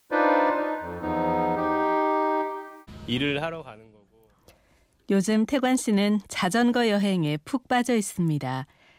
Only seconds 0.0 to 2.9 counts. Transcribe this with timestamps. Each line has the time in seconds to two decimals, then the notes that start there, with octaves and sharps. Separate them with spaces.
0.11 D4 D#4 F4 B4 C5 D5
0.57 D#4
0.81 F2
1.02 E2 F3 B3 D#4
1.56 D#4 G4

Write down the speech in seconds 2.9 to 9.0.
일을 하러 가는 거고. 요즘 태관 씨는 자전거 여행에 푹 빠져 있습니다.